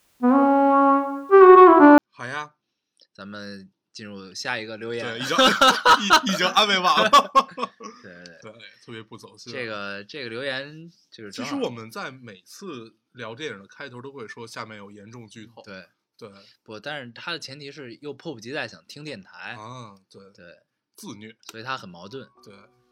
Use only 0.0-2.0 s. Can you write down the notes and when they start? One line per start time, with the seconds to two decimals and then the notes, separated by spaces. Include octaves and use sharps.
0.23 B3
0.34 C#4
1.32 G4
1.44 F#4
1.56 F#4
1.68 E4
1.80 D4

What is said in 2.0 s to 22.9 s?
好呀，咱们进入下一个留言。对，已经已已经安慰完了。对对对对，特别不走心。这个这个留言就是其实我们在每次聊电影的开头都会说下面有严重剧透。对对不，但是他的前提是又迫不及待想听电台，啊，对对，自虐，所以他很矛盾。对